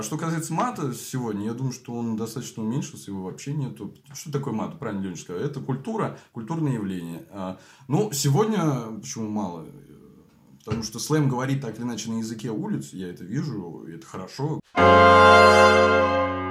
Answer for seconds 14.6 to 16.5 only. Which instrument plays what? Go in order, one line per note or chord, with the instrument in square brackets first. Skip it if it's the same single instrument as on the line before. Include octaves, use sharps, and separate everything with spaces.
[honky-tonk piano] F#2 [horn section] G#3 F5 [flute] A4 [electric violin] C5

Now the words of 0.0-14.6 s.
А что касается мата сегодня, я думаю, что он достаточно уменьшился, его вообще нету. Что такое мат? Правильно Леня сказал. Это культура, культурное явление. А, Ну, сегодня почему мало? Потому что слэм говорит так или иначе на языке улиц, я это вижу, это хорошо.